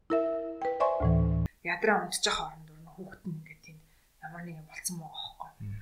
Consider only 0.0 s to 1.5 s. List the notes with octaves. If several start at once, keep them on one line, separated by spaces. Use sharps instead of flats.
E4 A#4 E5
B4 G5
C5 D5 E5 G#5 C6 C#6
D2 A2 E3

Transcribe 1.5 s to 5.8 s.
ядраа байгаа хооронд өрнө хүүхэд нь ингээд тийм ямар нэгэн болцсон мó аахгүй.